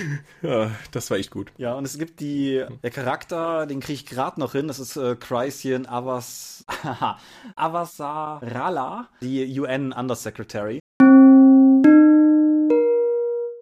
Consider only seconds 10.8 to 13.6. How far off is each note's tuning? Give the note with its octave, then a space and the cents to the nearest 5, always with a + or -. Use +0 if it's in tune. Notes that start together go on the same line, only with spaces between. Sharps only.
C4 +35
D#4 -30
A#4 +35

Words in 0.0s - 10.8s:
ja, das war echt gut. Ja, und es gibt die, der Charakter, den kriege ich gerade noch hin, das ist äh, Chrysian Avas, Avasarala, die UN Undersecretary.